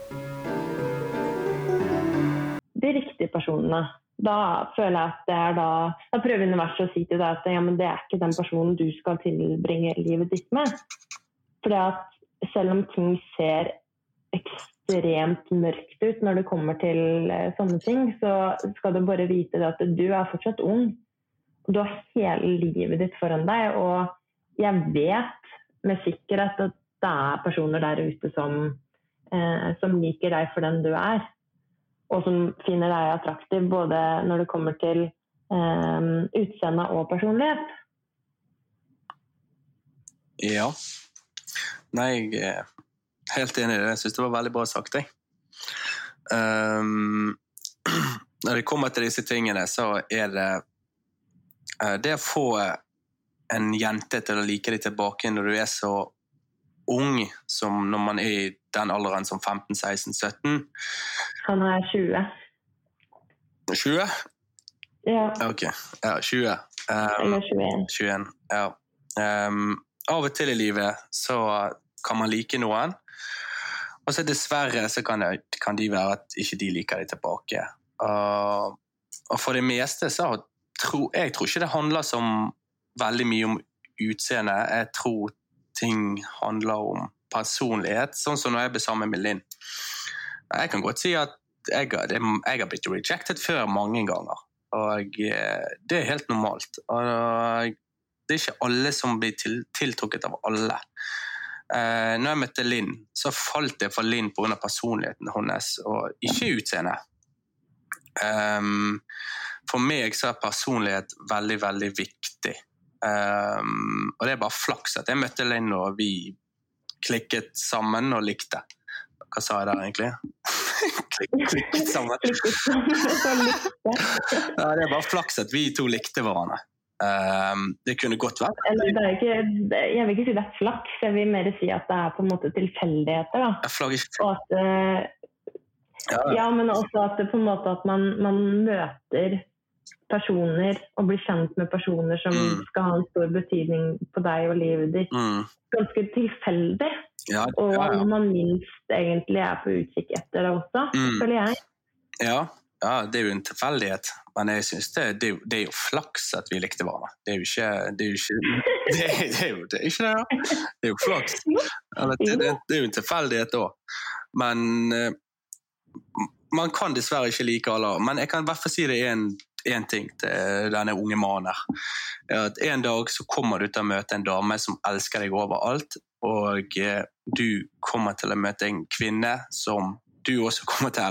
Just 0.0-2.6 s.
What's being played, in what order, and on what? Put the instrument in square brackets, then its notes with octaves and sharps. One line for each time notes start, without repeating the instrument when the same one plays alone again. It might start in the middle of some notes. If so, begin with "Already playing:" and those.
Already playing: [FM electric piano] C#5
[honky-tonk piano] C#3
E3 A#3 D4 G4
[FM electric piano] A#4
[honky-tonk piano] C#3 [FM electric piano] B4
[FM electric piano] A#4
[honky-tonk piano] E3 A#3 D4 G4
[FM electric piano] A#4
F#4
[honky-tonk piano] G1 [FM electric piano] G4
[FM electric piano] F#4
[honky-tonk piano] F#2 D3
[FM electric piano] E4
[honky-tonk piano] G1 [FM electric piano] D4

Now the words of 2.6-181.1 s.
de riktige personene da føler jeg at det er da Da prøver universet å si til deg at ja, men det er ikke den personen du skal tilbringe livet ditt med. At selv om ting ser ekstremt mørkt ut når det kommer til eh, sånne ting, så skal du bare vite at du er fortsatt ung. Du har hele livet ditt foran deg, og jeg vet med sikkerhet at det er personer der ute som, eh, som liker deg for den du er og som finner deg attraktiv både når det kommer til eh, utseende og personlighet. Ja. Nei, jeg er helt enig i det. Jeg syns det var veldig bra sagt, jeg. Um, når det kommer til disse tingene, så er det uh, Det å få en jente til å like deg tilbake når du er så ung som når man er i den alderen som 15-16-17? Han er 20. 20? Ja. Ok, ja, 20. Um, Eller 21. 21. Ja. Um, av og til i livet så kan man like noen, og så dessverre så kan, det, kan de være at ikke de liker det tilbake. Uh, og for det meste så tror jeg tror ikke det handler så veldig mye om utseende. Jeg tror ting handler om personlighet, sånn som når jeg ble sammen med Linn. Jeg kan godt si at jeg, jeg har blitt rejected før mange ganger. Og eh, det er helt normalt. Og det er ikke alle som blir til, tiltrukket av alle. Eh, når jeg møtte Linn, så falt jeg for Linn pga. personligheten hennes, og ikke utseendet. Um, for meg så er personlighet veldig, veldig viktig. Um, og det er bare flaks at jeg møtte Linn og vi klikket sammen og likte. Hva sa jeg der, egentlig? klikket sammen. ja, det er bare flaks at vi to likte hverandre. Um, det kunne godt vært ikke, Jeg vil ikke si det er flaks, jeg vil mer si at det er på en måte tilfeldigheter. Og at, uh, ja. ja. men også at på en måte at man, man møter personer og bli kjent med personer som mm. skal ha en stor betydning på deg og livet ditt. Mm. Ganske tilfeldig. Ja, og ja, ja. man minst egentlig er på utkikk etter det også, mm. føler jeg. Ja, ja, det er jo en tilfeldighet, men jeg synes det, det, det, er jo flaks at vi likte hverandre. Det er jo ikke Det er jo ikke det, det, er jo det, er ikke det, da. Det er jo flaks. Det, det, er jo en tilfeldighet òg. Men uh, man kan dessverre ikke like alle. Men jeg kan i hvert fall si det er en én ting til denne unge mannen her. At En dag så kommer du til å møte en dame som elsker deg overalt, og eh, du kommer til å møte en kvinne som du også kommer til å